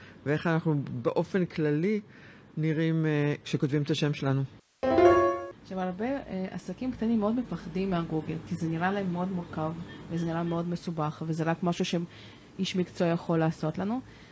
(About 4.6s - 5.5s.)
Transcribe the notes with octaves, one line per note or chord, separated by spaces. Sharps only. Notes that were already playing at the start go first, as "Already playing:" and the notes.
C4
E4
F4
C#5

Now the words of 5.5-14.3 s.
עכשיו, הרבה אה, עסקים קטנים מאוד מפחדים מהגוגל, כי זה נראה להם מאוד מורכב, וזה נראה מאוד מסובך, וזה רק משהו שאיש מקצוע יכול לעשות לנו,